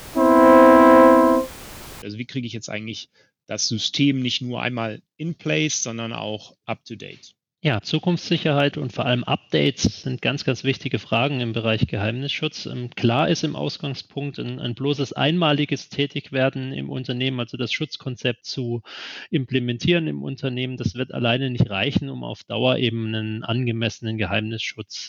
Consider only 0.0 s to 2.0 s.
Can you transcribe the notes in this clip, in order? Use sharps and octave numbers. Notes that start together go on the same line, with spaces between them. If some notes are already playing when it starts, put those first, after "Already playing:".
B3 C4 E4 C5